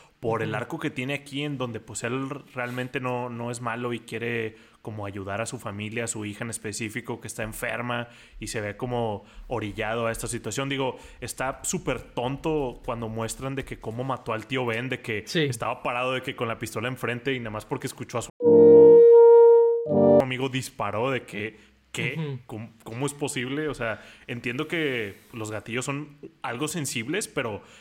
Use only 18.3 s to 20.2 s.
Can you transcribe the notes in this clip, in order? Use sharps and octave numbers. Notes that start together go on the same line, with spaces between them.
A2 F3 A3 D4 A#4
G2 D3 G3 A#3 D5